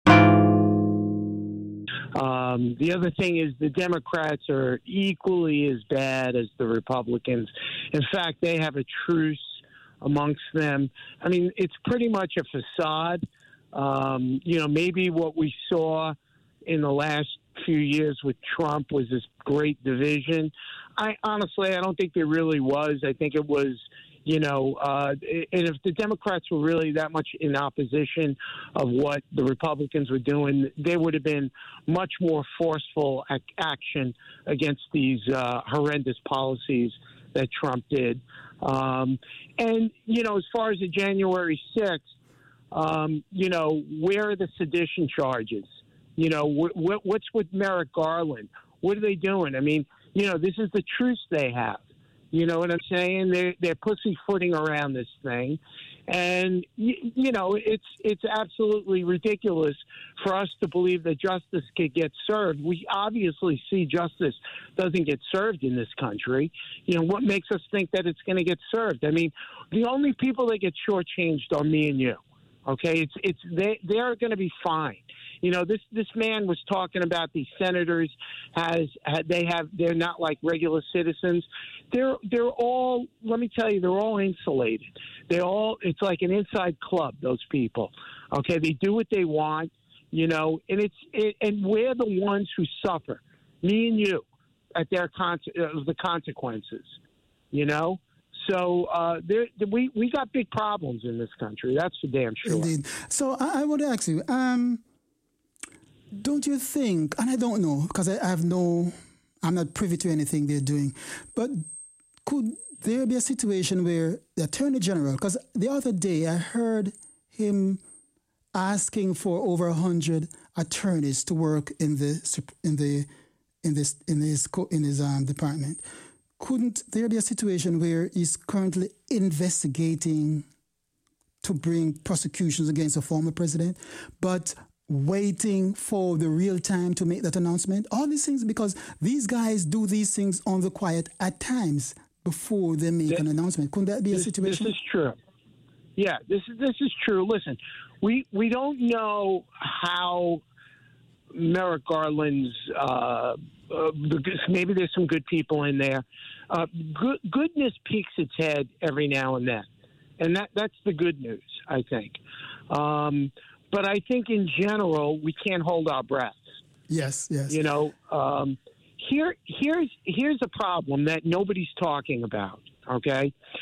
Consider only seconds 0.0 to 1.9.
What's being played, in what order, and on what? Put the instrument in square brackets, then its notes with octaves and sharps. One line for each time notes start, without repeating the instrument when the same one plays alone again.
[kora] G#2 E3 F4 D5